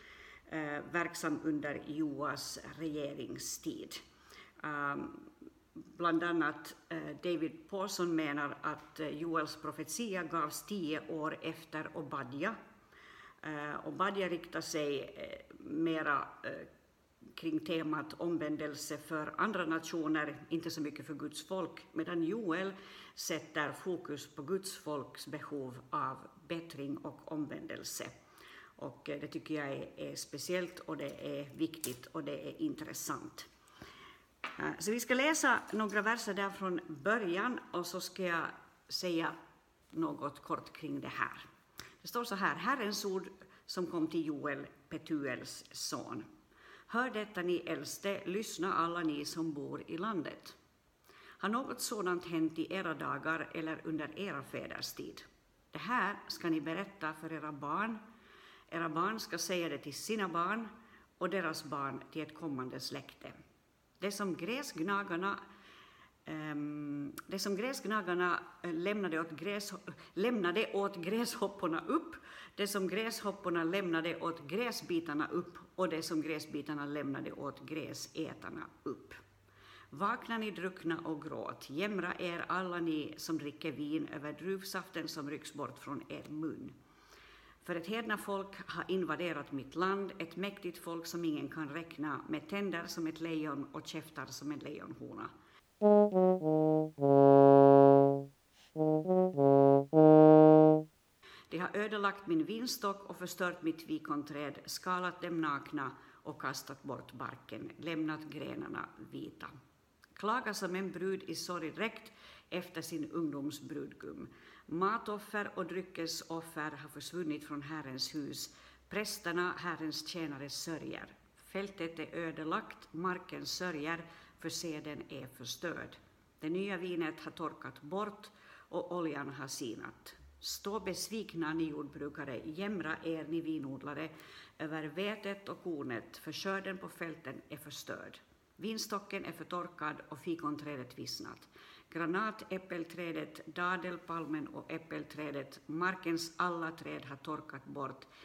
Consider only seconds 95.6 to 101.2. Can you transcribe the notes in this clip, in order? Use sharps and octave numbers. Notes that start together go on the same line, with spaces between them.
G#3
F#3
D#3
C#3
D#3
F#3
C#3
D#3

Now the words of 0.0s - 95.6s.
Eh, verksam under Joas regeringstid. Bland annat David Paulson menar att Joels profetia gavs tio år efter Obadja, Eh, och Badja riktar sig eh, mera eh, kring temat omvändelse för andra nationer, inte så mycket för Guds folk, medan Joel sätter fokus på Guds folks behov av bättring och omvändelse. Och det tycker jag är, är speciellt och det är viktigt och det är intressant. Så vi ska läsa några verser där från början och så ska jag säga något kort kring det här. Det står så här, Herrens ord som kom till Joel, Petuels son. Hör detta ni äldste, lyssna alla ni som bor i landet. Har något sådant hänt i era dagar eller under era fäders tid? Det här ska ni berätta för era barn. Era barn ska säga det till sina barn och deras barn till ett kommande släkte. Det som gräsgnagarna Ehm, det som gräsgnagarna eh, lämnade åt, gräs, lämnade åt gräshopporna upp, det som gräshopporna lämnade åt gräsbitarna upp och det som gräsbitarna lämnade åt gräsätarna upp. Vakna ni druckna och gråt, jämra er alla ni som dricker vin över druvsaften som rycks bort från er mun. För ett hedna folk har invaderat mitt land, ett mäktigt folk som ingen kan räkna, med tänder som ett lejon och käftar som en lejonhona.